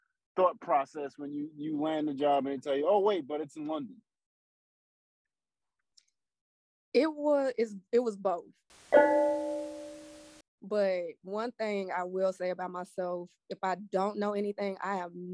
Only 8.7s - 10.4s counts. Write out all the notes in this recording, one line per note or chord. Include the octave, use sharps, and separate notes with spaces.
D#4 C5 D5 F5